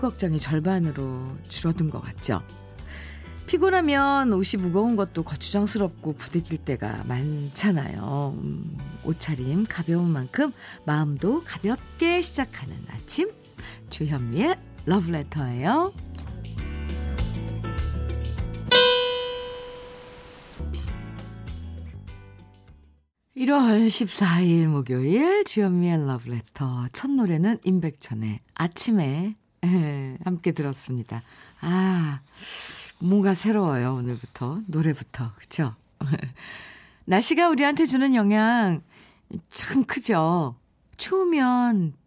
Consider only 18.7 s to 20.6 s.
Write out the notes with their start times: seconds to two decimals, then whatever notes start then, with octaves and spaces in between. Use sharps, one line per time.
18.72 B4 C5